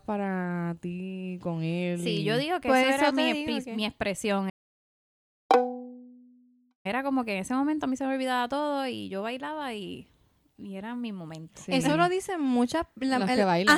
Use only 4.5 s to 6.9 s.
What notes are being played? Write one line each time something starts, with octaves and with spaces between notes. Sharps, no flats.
B3 G5